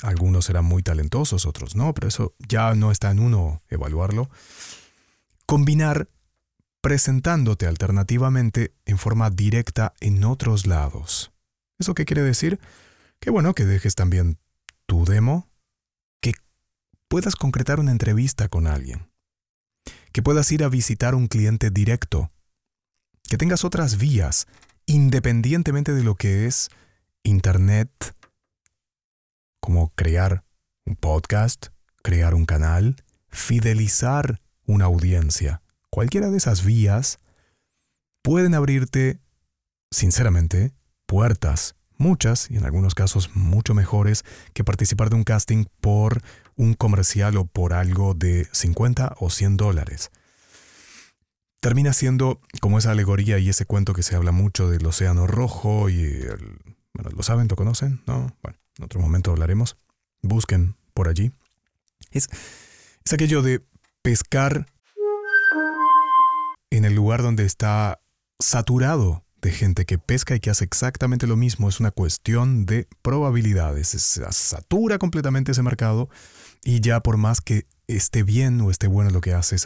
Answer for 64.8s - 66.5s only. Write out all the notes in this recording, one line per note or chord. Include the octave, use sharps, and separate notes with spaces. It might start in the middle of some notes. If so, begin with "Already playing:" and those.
G#4
G6
D#4
C6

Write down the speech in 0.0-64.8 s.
algunos serán muy talentosos, otros no, pero eso ya no está en uno evaluarlo. Combinar presentándote alternativamente en forma directa en otros lados. ¿Eso qué quiere decir? Que bueno, que dejes también tu demo, que puedas concretar una entrevista con alguien, que puedas ir a visitar un cliente directo, que tengas otras vías independientemente de lo que es Internet, como crear un podcast, crear un canal, fidelizar una audiencia. Cualquiera de esas vías pueden abrirte, sinceramente, puertas, muchas y en algunos casos mucho mejores que participar de un casting por un comercial o por algo de 50 o 100 dólares termina siendo como esa alegoría y ese cuento que se habla mucho del océano rojo y el, bueno, ¿lo saben? ¿Lo conocen? No, bueno, en otro momento hablaremos. Busquen por allí. Es, es aquello de pescar